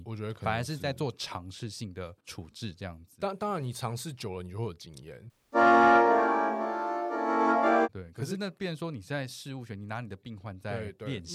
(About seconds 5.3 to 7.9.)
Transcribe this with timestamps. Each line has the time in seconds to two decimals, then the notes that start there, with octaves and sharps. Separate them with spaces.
5.54 A#3 C#4 F4 A#4 D5
6.06 A3 C#4 E4 G4
6.58 D4 F4 A4
7.10 A#3 C#4 E4 A4 A#4 D5
7.28 A#4
7.38 A4
7.46 A#4
7.62 A#3 E4 G4 D5 F5